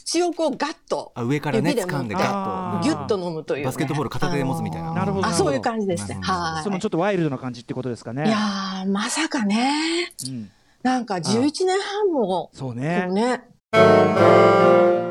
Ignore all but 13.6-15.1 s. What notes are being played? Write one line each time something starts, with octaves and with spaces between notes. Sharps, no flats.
G#2 D#3 F#3 A3
A2 F3 G3
F3
A#2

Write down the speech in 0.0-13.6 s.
縁をこうガッと。あ上からね掴んでガッとギュッと飲むという、ね。バスケットボール片手で持つみたいななるほどあ、そういう感じですね。はい。そのちょっとワイルドな感じってことですかね。いやー、まさかね。うんなんか11年半も、そうねこうね、